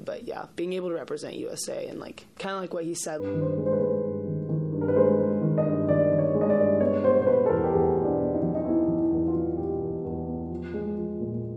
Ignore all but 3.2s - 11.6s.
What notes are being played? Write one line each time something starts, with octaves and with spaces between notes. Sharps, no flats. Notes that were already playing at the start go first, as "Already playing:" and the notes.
Already playing: G2 B4
D#3
C5
G#3
C5
B4
G#3
G2
D#3
D#3
G2
A#4
B4
G#3 C5
G#3
D#3
D#5
G2
D#3 D5
D#3
C#5
G#3
D#5
D5
G2
B3 C#5
B2 C5
C5
B2 B4
A4
E2 A#4
G4
E2 G#4
B2
D4
B3
D#4
F#3
D#4
B3 E4
F#3
E4
E2
F4
F#3
B2 G4
E2
E2
B3
F3
G#3
F3
A#2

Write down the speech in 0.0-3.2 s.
But yeah, being able to represent USA and like kind of like what he said,